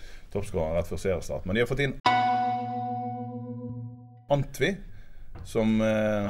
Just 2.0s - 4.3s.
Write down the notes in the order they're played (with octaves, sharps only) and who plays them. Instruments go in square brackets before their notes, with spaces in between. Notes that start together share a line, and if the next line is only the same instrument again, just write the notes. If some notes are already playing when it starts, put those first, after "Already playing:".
[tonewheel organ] A#2 B3 [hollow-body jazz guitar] F#5 B5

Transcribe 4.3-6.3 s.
Antvi, som eh,